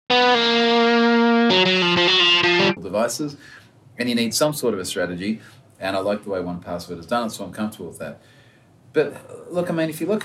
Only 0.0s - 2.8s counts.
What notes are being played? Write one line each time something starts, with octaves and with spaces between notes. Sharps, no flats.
B3
A#3
F#3
F#3
F3
F3
F#3
F3
F3
G3